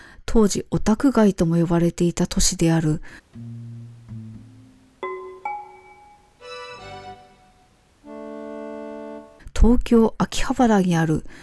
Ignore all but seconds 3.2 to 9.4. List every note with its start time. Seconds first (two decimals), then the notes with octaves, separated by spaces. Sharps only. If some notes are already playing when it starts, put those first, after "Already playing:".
3.33 A#2
4.08 A2
4.34 C4
5.03 F#4
5.45 G#5
6.43 B4 D5 B5 E6
6.80 G1 G3 F#5
8.04 A3 D4